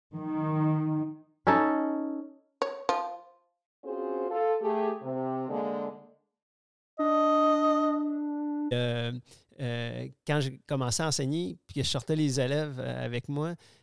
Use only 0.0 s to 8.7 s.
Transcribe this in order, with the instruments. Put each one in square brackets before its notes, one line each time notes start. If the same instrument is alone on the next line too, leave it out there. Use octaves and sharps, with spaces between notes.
[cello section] D#3
[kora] C#4 D#4 A4
[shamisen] C#5
F3
[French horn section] C4 C#4 F4 F#4 G#4 C5
F4 A4
A3 G4 G#4
C3
D3 G#3 A#3
[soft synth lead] D4 [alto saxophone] D#5